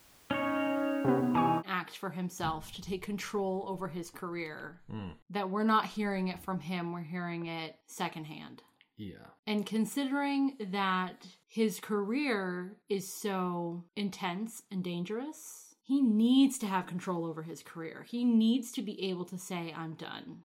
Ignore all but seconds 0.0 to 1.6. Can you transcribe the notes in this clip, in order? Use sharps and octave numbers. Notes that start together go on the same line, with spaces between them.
C#4 D#4 C#5
C3 B3
E3 D#4 G#5 C#6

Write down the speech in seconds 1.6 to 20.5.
act for himself, to take control over his career. Hmm. That we're not hearing it from him, we're hearing it secondhand. Yeah. And considering that his career is so intense and dangerous, he needs to have control over his career. He needs to be able to say, I'm done.